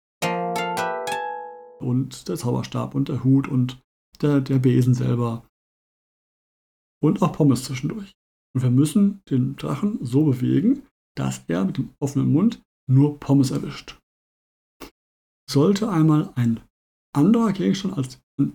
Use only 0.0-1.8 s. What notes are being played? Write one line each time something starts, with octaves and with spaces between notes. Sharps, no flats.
F3 A#3 D#5
A4 F5
G4 B4 E5
G#5 A5